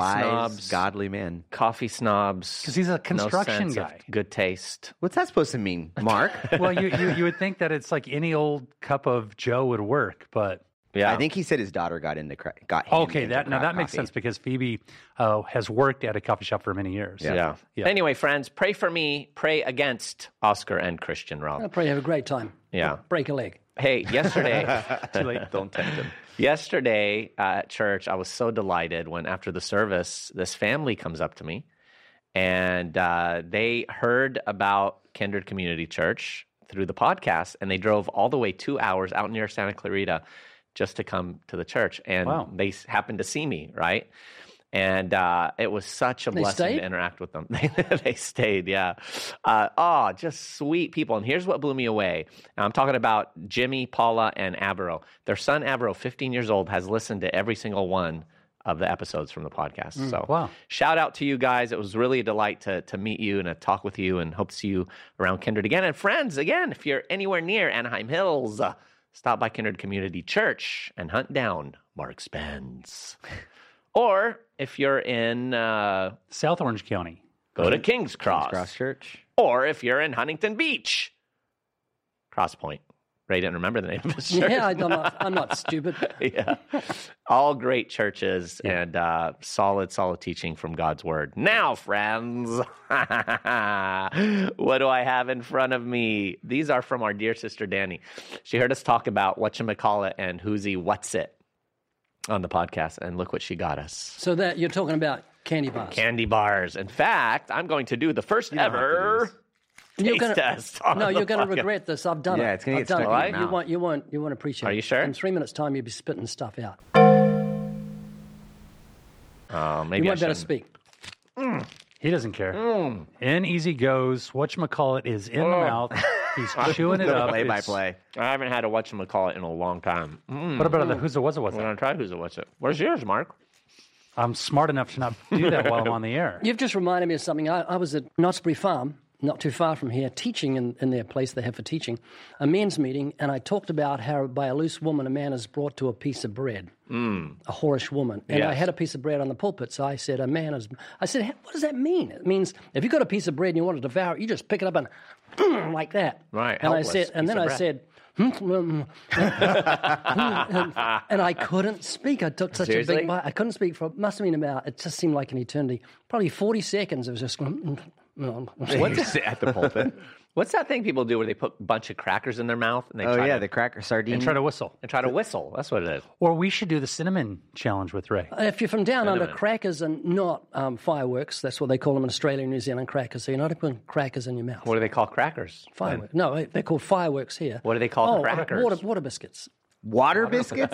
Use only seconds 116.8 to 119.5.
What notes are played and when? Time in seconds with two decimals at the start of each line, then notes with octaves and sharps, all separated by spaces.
116.94 D#3 G#3 A#4 C5 F#5